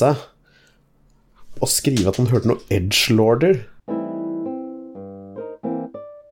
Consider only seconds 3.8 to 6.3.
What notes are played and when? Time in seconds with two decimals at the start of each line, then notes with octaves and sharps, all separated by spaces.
3.88 E3 G3 A3 C4 D#4 E4
4.45 C4
4.95 G2
5.36 D#4 A#4 C5
5.63 E3 A#3 C4
5.94 D5